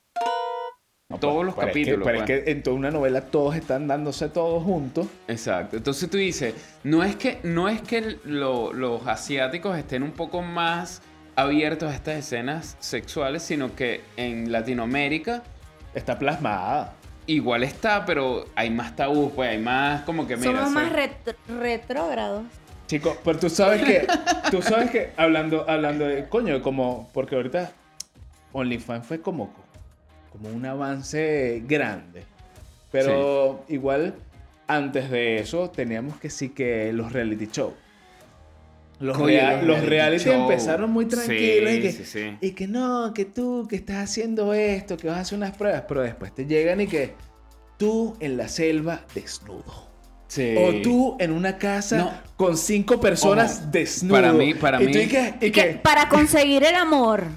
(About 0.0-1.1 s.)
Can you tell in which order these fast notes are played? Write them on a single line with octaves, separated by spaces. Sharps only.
F5 A#4 B4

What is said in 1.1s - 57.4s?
No, todos pues, los pero es que- capítulos. pero pues. es que en toda una novela todos están dándose todos juntos. Exacto. Entonces tú dices, no es que, no es que lo- los asiáticos estén un poco más abiertos a estas escenas sexuales, sino que en Latinoamérica Está plasmada. igual está, pero hay más tabú, pues hay más como que mira. Somos más retr- retrógrados. Chico, pero tú sabes que, tú sabes que hablando, hablando de, coño, como, porque ahorita OnlyFans fue como, como un avance grande. Pero igual, antes de eso, teníamos que sí que los reality show. Los, Coño, rea- los los reality show. empezaron muy tranquilos y, que, sí, sí. y que no, que tú, que estás haciendo esto, que vas a hacer unas pruebas, pero después te llegan y que tú en la selva desnudo. Sí. O tú en una casa No. con cinco personas Ojo, desnudo. para mí- para y mí- Tú y que, y Y que que- para conseguir el amor.